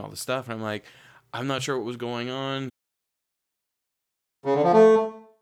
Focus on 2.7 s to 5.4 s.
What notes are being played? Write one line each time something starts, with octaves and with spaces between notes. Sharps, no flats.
C#3
D3
F3
A3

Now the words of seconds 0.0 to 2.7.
All this stuff." And I'm like, "I'm not sure what was going on.